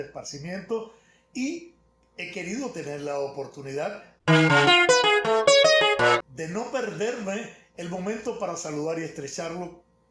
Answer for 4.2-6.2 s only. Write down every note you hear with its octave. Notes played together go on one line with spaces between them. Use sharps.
D#3
C#3
F4
B4
G#4
A3
C#5
D#5
G#4
A#2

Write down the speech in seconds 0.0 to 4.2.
de esparcimiento y he querido tener la oportunidad